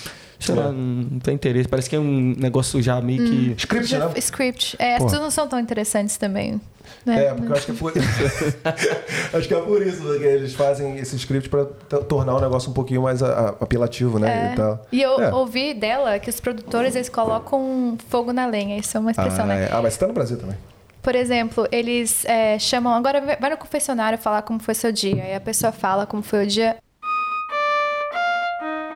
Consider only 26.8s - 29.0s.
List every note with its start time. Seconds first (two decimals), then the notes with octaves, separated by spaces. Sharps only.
27.05 D#6
27.51 D5
28.13 F5
28.61 D#4